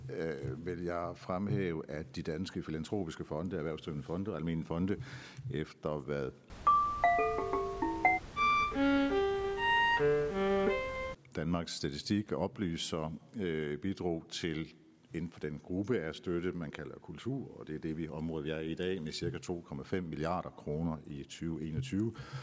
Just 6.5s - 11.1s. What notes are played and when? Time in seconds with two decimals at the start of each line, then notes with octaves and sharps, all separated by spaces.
6.67 D6
7.04 F5
7.19 A4
7.38 G4
7.53 G4
7.82 E4
8.05 F#5
8.38 D6
8.75 C#4
9.13 G4
9.60 A#5
10.01 D3
10.33 G3
10.70 C5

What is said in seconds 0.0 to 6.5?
øh, vil jeg fremhæve, at de danske filantropiske fonde, erhvervsdrivende fonde og almindelige fonde, efter hvad